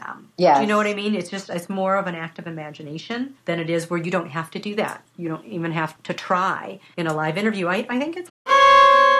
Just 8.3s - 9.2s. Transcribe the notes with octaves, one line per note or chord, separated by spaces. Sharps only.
C5 C#5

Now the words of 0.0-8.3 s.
them. Yeah you know what i mean? It's just it's more of an act of imagination than it is where you don't have to do that. You don't even have to try in a live interview. I, I think it's